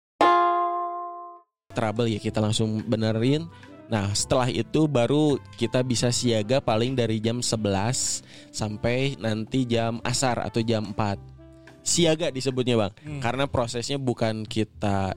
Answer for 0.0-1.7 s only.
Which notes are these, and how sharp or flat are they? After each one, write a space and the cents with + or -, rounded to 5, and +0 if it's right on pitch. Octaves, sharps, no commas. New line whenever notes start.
F4 +0 G#4 +0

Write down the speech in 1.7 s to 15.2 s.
trouble ya kita langsung benerin. Nah setelah itu baru kita bisa siaga paling dari jam 11 sampai nanti jam asar atau jam 4 siaga disebutnya bang. Karena prosesnya bukan kita